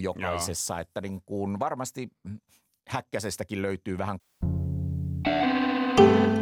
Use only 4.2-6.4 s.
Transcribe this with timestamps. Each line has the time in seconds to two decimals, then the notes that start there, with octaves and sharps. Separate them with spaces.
4.43 F2 C#3
5.26 D4 E5 F#5
5.42 B3 C4
5.98 G2 A3 G4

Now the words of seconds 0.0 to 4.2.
jokaisessa, Joo. että niin kuin varmasti Häkkäsestäkin löytyy vähän